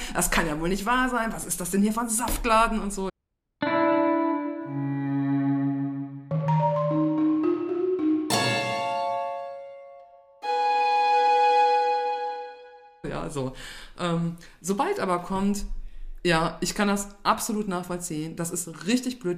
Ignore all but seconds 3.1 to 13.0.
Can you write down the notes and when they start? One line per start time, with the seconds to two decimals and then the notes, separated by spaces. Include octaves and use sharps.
3.62 D4 E4
4.63 C#3
6.31 D#3
6.48 A#5
6.60 D5
6.76 C6
6.91 D#4
7.18 D#4
7.43 F4
7.69 F#4
7.99 D#4
8.30 C#5 F5 A5
10.43 B4 G#5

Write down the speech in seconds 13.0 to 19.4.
Ja, so. Ähm, sobald aber kommt, ja, ich kann das absolut nachvollziehen. Das ist richtig blöd.